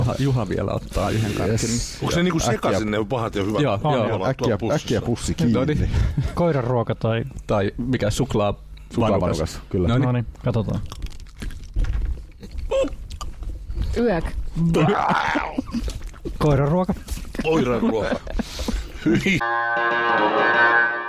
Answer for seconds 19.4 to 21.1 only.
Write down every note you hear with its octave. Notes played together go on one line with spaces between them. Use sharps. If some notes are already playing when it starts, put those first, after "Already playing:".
Already playing: A#2
A#2
A#2
A2
G#2
A2
A#2
A#2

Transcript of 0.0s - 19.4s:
Juha, Juha vielä ottaa yhden karkin. yes. Onko se niinku Äkkiä- sekaisin ne pahat ja hyvät? Joo, joo. joo. Äkkiä, äkkiä pussi kiinni. No niin. Koiran ruoka tai... Tai mikä suklaa Suklaavanukas, kyllä. No No niin. niin, katsotaan. Yök. Koiran ruoka. Koiran ruoka.